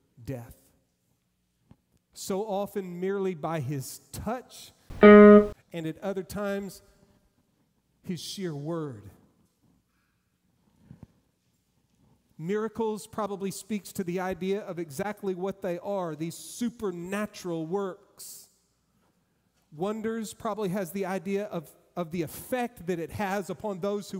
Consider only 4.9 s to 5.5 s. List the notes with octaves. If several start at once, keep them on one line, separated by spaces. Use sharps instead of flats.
G#3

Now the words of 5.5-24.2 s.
and at other times, his sheer word. Miracles probably speaks to the idea of exactly what they are these supernatural works. Wonders probably has the idea of, of the effect that it has upon those who